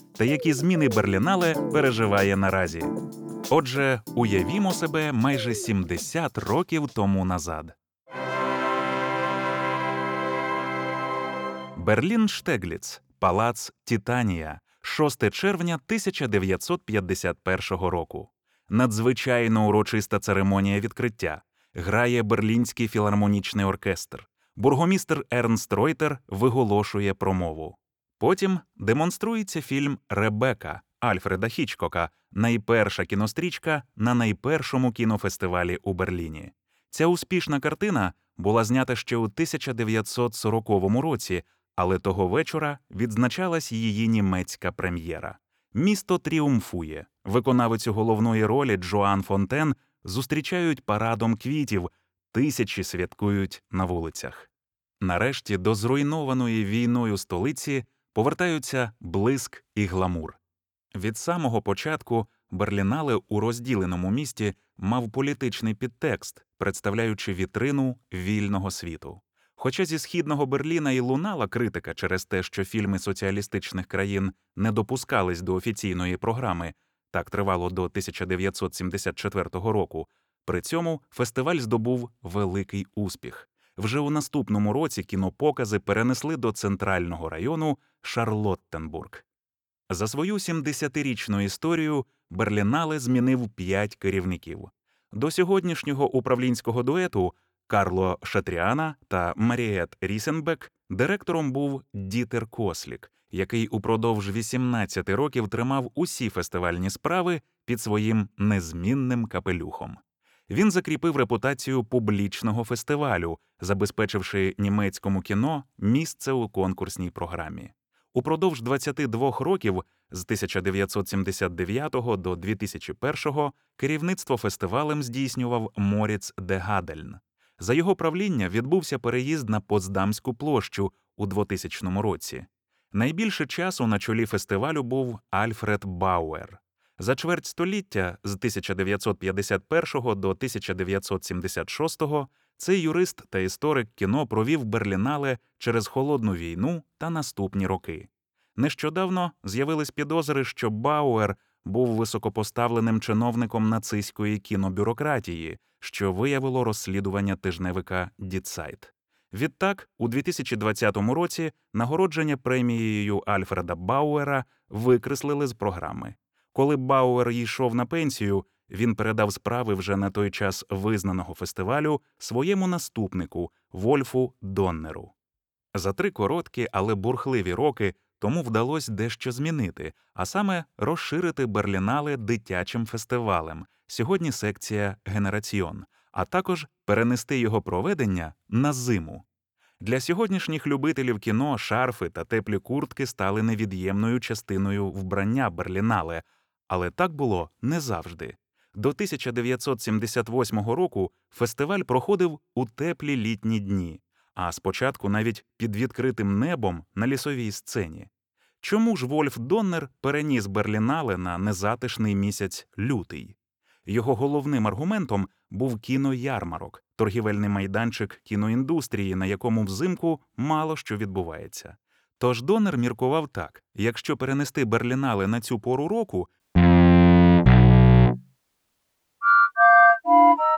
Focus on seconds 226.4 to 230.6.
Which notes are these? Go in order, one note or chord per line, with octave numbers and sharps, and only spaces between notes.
F2
B1
D6 F6 F#6
F5 D6 G6
D4 E4 F5 B5
D#5 A#5 E6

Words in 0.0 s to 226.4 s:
та які зміни Берлінале переживає наразі. Отже, уявімо себе майже 70 років тому назад. Берлін Штегліц, Палац Титанія, 6 червня 1951 року. Надзвичайно урочиста церемонія відкриття. Грає Берлінський філармонічний оркестр. Бургомістр Ернст Ройтер виголошує промову. Потім демонструється фільм Ребека Альфреда Хічкока, найперша кінострічка на найпершому кінофестивалі у Берліні. Ця успішна картина була знята ще у 1940 році, але того вечора відзначалась її німецька прем'єра. Місто тріумфує. Виконавицю головної ролі Джоан Фонтен зустрічають парадом квітів, тисячі святкують на вулицях. Нарешті до зруйнованої війною столиці повертаються блиск і гламур. Від самого початку Берлінале у розділеному місті мав політичний підтекст, представляючи вітрину вільного світу. Хоча зі східного Берліна і лунала критика через те, що фільми соціалістичних країн не допускались до офіційної програми, так тривало до 1974 року. При цьому фестиваль здобув великий успіх. Вже у наступному році кінопокази перенесли до центрального району Шарлоттенбург. За свою 70-річну історію Берлінале змінив п'ять керівників. До сьогоднішнього управлінського дуету Карло Шатріана та Маріет Рісенбек директором був Дітер Кослік, який упродовж 18 років тримав усі фестивальні справи під своїм незмінним капелюхом. Він закріпив репутацію публічного фестивалю, забезпечивши німецькому кіно місце у конкурсній програмі. Упродовж 22 років з 1979 до 2001 керівництво фестивалем здійснював Моріц де Гадельн. За його правління відбувся переїзд на Потсдамську площу у 2000 році. Найбільше часу на чолі фестивалю був Альфред Бауер. За чверть століття з 1951 до 1976 цей юрист та історик кіно провів Берлінале через холодну війну та наступні роки. Нещодавно з'явились підозри, що Бауер був високопоставленим чиновником нацистської кінобюрократії, що виявило розслідування тижневика Die Zeit. Відтак, у 2020 році нагородження премією Альфреда Бауера викреслили з програми. Коли Бауер йшов на пенсію, він передав справи вже на той час визнаного фестивалю своєму наступнику Вольфу Доннеру. За три короткі, але бурхливі роки тому вдалося дещо змінити, а саме розширити Берлінале дитячим фестивалем, сьогодні секція Генераціон, а також перенести його проведення на зиму. Для сьогоднішніх любителів кіно шарфи та теплі куртки стали невід'ємною частиною вбрання Берлінале, але так було не завжди. До 1978 року фестиваль проходив у теплі літні дні, а спочатку навіть під відкритим небом на лісовій сцені. Чому ж Вольф Доннер переніс Берлінале на незатишний місяць лютий? Його головним аргументом був кіноярмарок, торгівельний майданчик кіноіндустрії, на якому взимку мало що відбувається. Тож донор міркував так: якщо перенести Берлінале на цю пору року,